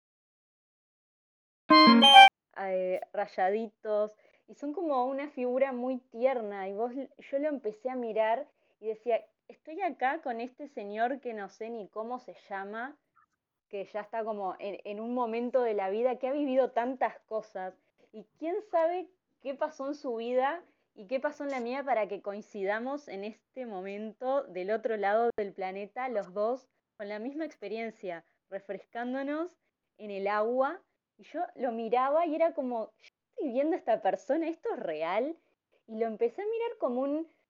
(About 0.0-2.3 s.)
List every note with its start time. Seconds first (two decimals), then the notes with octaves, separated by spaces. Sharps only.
1.70 D#4 C6
1.87 A#3 C#4
2.02 C#5 G#5 G7
2.14 G5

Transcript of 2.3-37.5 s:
eh, rayaditos. Y son como una figura muy tierna. Y vos, yo lo empecé a mirar y decía, estoy acá con este señor que no sé ni cómo se llama, que ya está como en, un momento de la vida, que ha vivido tantas cosas. Y quién sabe qué pasó en su vida y qué pasó en la mía para que coincidamos en este momento del otro lado del planeta, los dos con la misma experiencia, refrescándonos en el agua. Y yo lo miraba y era como, yo estoy viendo a esta persona, esto es real. Y lo empecé a mirar como un,